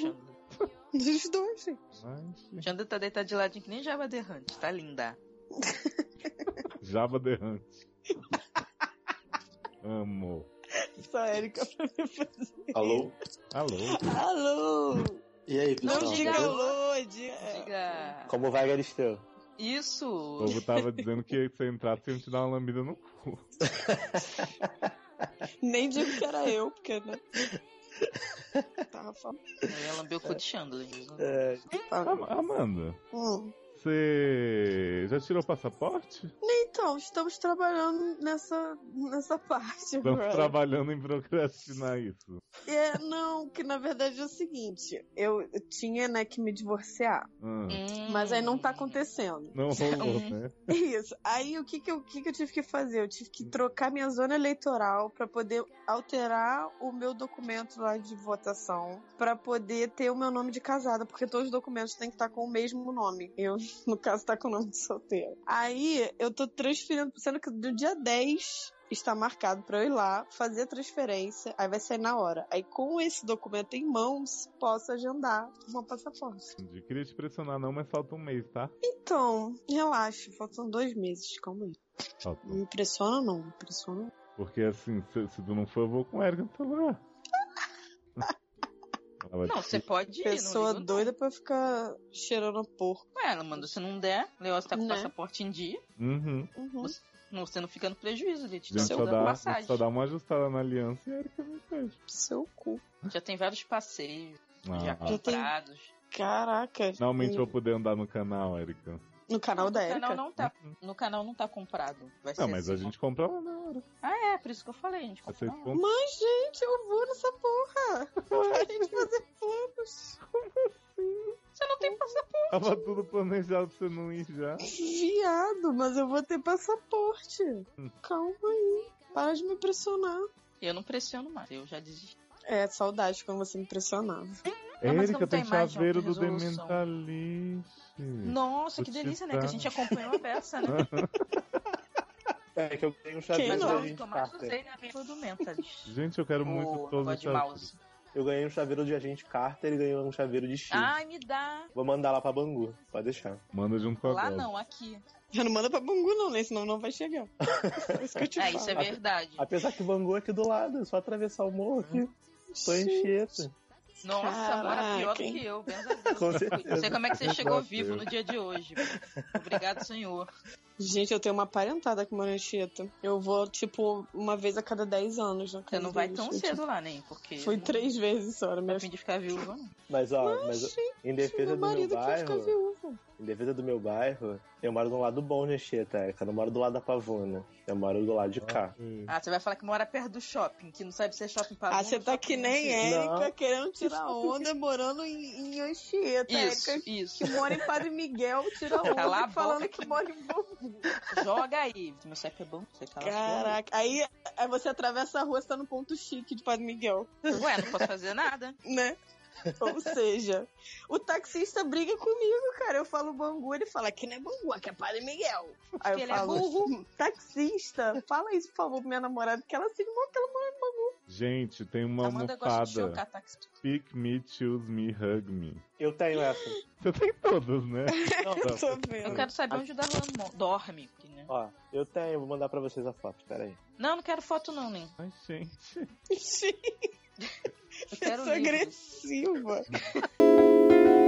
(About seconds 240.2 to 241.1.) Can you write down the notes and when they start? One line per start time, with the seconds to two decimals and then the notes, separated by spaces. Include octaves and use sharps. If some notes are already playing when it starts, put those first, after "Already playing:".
Already playing: B3 D4 E4 F4 G#4 C5
240.38 E4
240.70 F4
240.85 F#4